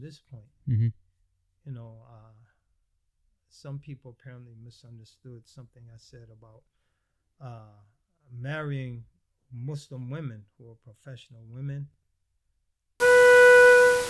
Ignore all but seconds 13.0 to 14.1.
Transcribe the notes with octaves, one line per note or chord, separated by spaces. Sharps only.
B4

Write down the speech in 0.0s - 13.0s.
this point. hmm You know, uh, some people apparently misunderstood something I said about uh, marrying Muslim women who are professional women